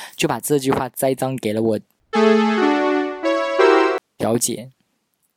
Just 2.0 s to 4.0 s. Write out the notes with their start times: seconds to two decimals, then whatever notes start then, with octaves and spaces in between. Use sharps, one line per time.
2.13 A3 G#4 A4
2.57 D4 F#4
3.23 E4 C#5
3.58 E4 F#4 G4 A#4 C5 E6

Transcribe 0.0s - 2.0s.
就把这句话栽赃给了我。